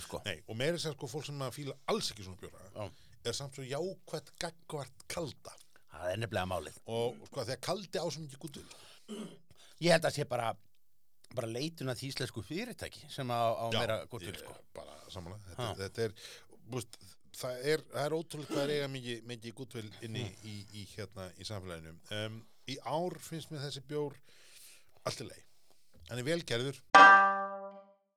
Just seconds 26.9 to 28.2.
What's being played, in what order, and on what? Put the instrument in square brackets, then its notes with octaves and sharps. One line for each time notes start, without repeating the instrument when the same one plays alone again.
[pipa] G3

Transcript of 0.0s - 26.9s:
sko. Nei, og meira sér sko fólk sem að fíla alls ekki svona bjóra Já. er samt svo jákvætt gaggvart kalda Það er nefnilega málið. og sko þegar kaldi á svo mikið gútul Ég held að sé bara, bara leitun að því íslensku fyrirtæki sem á, á meira gótt til, sko. bara samanlega þetta, þetta er, búst, það er það er ótrúlega hvað er eiga mikið, mikið gútvel inni í, í, hérna í samfélaginu um, í ár finnst mér þessi bjór allt í leið hann er velgerður,